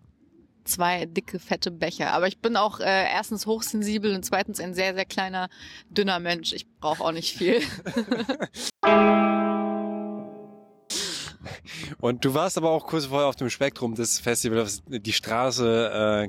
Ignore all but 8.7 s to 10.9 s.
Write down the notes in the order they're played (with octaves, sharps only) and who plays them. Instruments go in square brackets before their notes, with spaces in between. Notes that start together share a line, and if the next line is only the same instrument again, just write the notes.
[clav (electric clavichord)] G#3 E4 G4